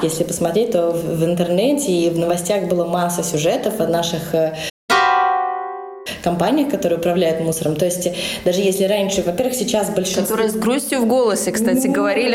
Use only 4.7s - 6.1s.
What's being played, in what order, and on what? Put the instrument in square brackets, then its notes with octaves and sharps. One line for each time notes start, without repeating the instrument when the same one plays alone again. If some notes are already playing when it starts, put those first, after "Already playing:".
[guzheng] F#4 G4 B4 C5 F5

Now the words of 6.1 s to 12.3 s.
компаниях, которые управляют мусором. То есть даже если раньше, во-первых, сейчас большинство... Которые с грустью в голосе, кстати, ну... говорили